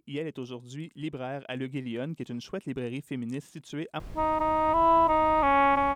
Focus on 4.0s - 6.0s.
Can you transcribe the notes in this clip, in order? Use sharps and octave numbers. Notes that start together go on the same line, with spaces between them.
D#4
D#4
E4
D#4
C#4
C#4